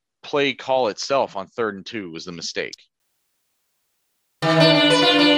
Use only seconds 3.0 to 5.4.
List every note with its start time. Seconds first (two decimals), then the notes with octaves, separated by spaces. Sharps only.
4.42 D#3
4.60 D4
4.75 D4
4.90 B4
5.02 F4
5.19 D4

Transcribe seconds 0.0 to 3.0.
play call itself on third and two was the mistake.